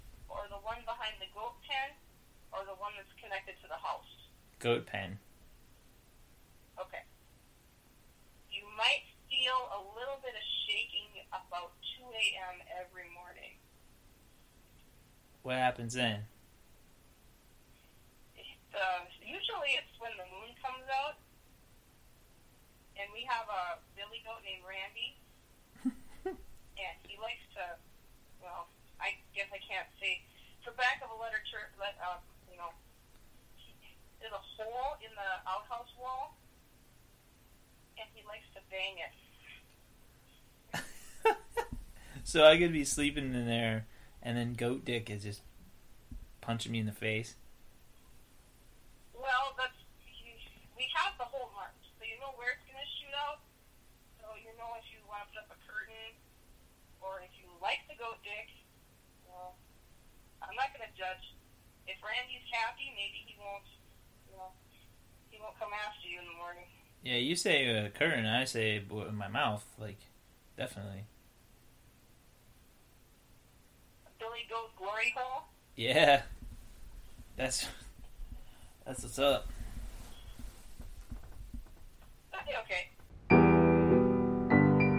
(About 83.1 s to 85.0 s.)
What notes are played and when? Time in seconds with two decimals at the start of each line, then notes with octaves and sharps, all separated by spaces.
83.30 E2 E3 G3 B3 D7
83.90 B2 G3 B3
84.50 G2 D3 B3 B6
84.80 D7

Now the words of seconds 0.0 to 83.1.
or the one behind the goat pen, or the one that's connected to the house? Goat pen. Okay. You might feel a little bit of shaking about 2 a.m. every morning. What happens then? Uh, usually it's when the moon comes out, and we have a billy goat named Randy, and he likes to, well, I guess I can't say, for back of a literature, let, uh, you know, he, there's a hole in the outhouse wall, and he likes to bang it. So I could be sleeping in there, and then Goat Dick is just punching me in the face. Well, that's we have the whole marked, so you know where it's going to shoot out. So you know if you want to put up a curtain, or if you like the goat dick. Well, I'm not going to judge. If Randy's happy, maybe he won't. You know, he won't come after you in the morning. Yeah, you say uh, curtain, I say in my mouth. Like, definitely. Billy Goat Glory Hole. Yeah, that's that's what's up. Okay, okay.